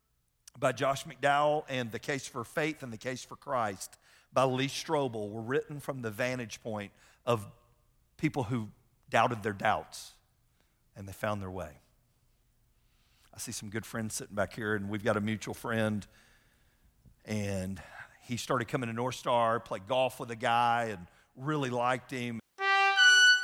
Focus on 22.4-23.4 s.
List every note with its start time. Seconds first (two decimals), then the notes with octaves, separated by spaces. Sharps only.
22.61 G4
22.97 F#6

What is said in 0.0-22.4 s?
by Josh McDowell, and The Case for Faith and The Case for Christ by Lee Strobel, were written from the vantage point of people who doubted their doubts and they found their way. I see some good friends sitting back here, and we've got a mutual friend, and he started coming to North Star, played golf with a guy, and really liked him,